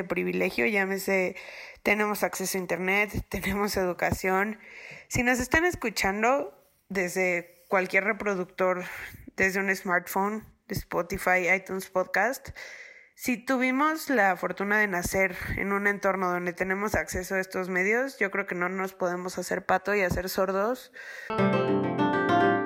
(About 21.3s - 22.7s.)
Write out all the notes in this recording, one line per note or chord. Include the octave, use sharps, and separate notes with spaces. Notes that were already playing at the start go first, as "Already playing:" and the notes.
Already playing: A3
C3 G3
F3 C4
G2
F3
G2 D4
F3 G4
A2 F4
G3 G4